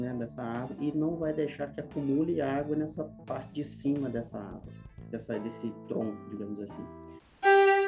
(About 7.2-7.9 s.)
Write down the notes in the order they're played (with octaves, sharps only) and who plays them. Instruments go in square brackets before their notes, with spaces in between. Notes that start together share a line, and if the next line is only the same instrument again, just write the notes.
[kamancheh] G4